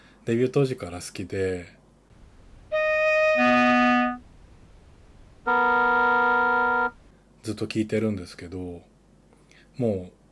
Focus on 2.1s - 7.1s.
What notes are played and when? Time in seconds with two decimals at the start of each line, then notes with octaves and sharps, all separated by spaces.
2.72 D#5
3.38 B3
5.47 B3 A#4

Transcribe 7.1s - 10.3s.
ずっと聴いてるんですけど、も